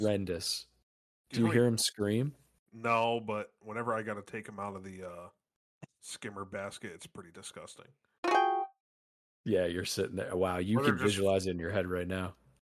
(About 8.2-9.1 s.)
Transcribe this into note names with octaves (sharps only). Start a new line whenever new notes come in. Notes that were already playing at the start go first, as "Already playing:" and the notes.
F4 F#4 G#4 G5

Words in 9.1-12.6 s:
Yeah, you're sitting there. Wow, you Or can just- visualize it in your head right now.